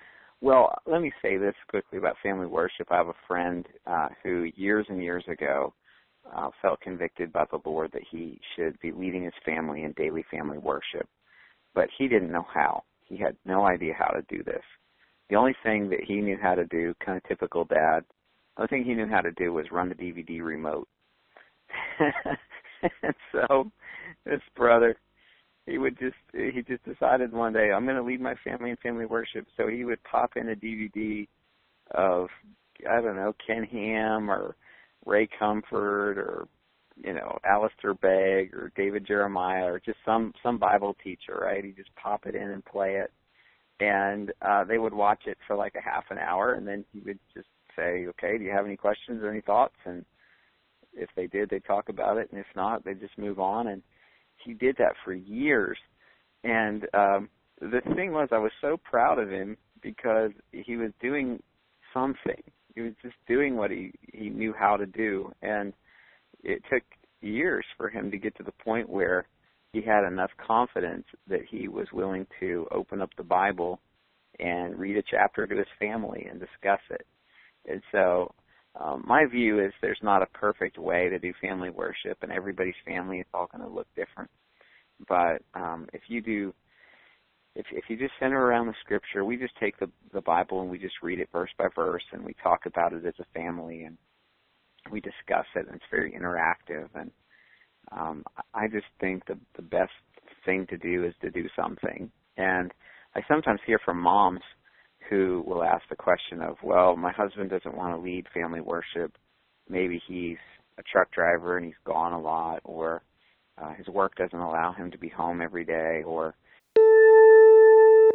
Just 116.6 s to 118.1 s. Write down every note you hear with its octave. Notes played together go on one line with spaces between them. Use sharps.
A4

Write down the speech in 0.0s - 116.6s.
Well, let me say this quickly about family worship. I have a friend uh, who years and years ago uh, felt convicted by the Lord that he should be leading his family in daily family worship, but he didn't know how. He had no idea how to do this. The only thing that he knew how to do, kind of typical dad, the only thing he knew how to do was run the DVD remote. and so this brother he would just he just decided one day I'm going to lead my family in family worship. So he would pop in a DVD of I don't know Ken Ham or Ray Comfort or you know Alistair Begg or David Jeremiah or just some some Bible teacher, right? He just pop it in and play it, and uh, they would watch it for like a half an hour, and then he would just say, "Okay, do you have any questions or any thoughts?" And if they did, they'd talk about it, and if not, they'd just move on and he did that for years. And um the thing was I was so proud of him because he was doing something. He was just doing what he he knew how to do and it took years for him to get to the point where he had enough confidence that he was willing to open up the Bible and read a chapter to his family and discuss it. And so um, my view is there's not a perfect way to do family worship, and everybody's family is all going to look different. But um, if you do, if if you just center around the scripture, we just take the the Bible and we just read it verse by verse, and we talk about it as a family, and we discuss it, and it's very interactive. And um, I just think the the best thing to do is to do something. And I sometimes hear from moms who will ask the question of, well, my husband doesn't want to lead family worship. Maybe he's a truck driver and he's gone a lot, or uh, his work doesn't allow him to be home every day, or